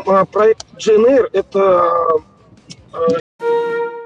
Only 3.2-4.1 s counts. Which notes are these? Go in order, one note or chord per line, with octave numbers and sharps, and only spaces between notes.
A#4